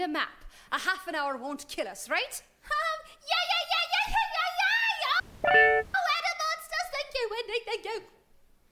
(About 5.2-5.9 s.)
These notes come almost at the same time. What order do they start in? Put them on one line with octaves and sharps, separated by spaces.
D5 F5 F#5 A4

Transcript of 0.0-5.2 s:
a map. A half an hour won't kill us, right? Yeah, yeah, yeah, yeah, yeah, yeah, yeah!